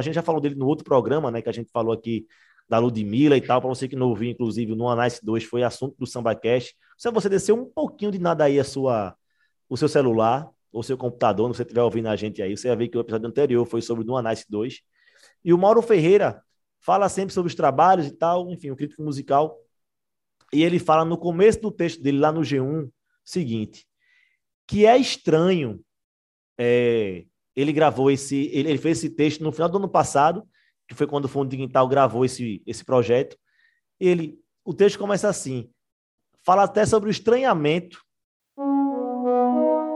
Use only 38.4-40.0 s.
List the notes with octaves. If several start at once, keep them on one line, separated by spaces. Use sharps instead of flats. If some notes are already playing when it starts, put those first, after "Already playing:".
C#4
B3
B3
D#4